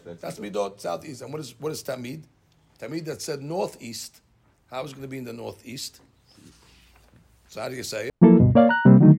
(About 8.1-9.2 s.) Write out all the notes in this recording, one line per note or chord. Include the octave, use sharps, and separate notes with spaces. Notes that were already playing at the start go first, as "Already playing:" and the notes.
F3 F#3 A#3 E4 A4
D2 G2 B2
A#3 C#5 D5 F5
A#5 F#6
C3 G3 A#3 C4
D3 D#3 F#3 A3 D#4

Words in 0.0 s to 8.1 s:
Midot, that's That's Midot, southeast. And what is what is Tamid? Tamid that said northeast. How is it going to be in the northeast? So how do you say